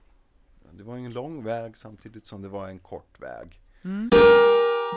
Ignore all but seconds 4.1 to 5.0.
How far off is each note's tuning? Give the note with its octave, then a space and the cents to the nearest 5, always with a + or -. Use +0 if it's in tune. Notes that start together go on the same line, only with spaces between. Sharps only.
G4 +0 A#4 +20 G#5 -25